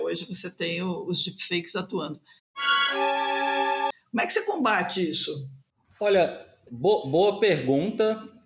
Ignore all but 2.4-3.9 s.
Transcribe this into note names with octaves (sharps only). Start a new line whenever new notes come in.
C#6 F6 F#6 G#6 B6
C#4 G4 G#5 A5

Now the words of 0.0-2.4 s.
Hoje você tem o, os deepfakes atuando.